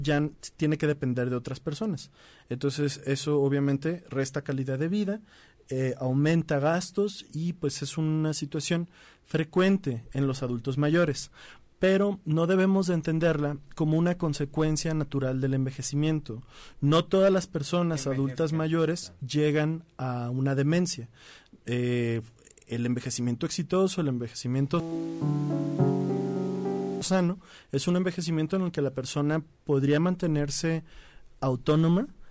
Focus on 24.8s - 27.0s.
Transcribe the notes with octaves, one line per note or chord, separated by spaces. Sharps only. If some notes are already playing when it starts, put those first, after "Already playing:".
Already playing: E3
C#4 E4
D3 F#3
C#4 E4
C#3 F#3
B3 D4 G4
F#3
B3 D4 G4